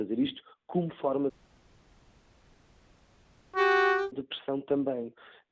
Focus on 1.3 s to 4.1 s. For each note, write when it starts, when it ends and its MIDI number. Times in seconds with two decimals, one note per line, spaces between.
3.56 3.99 66
3.56 4.04 67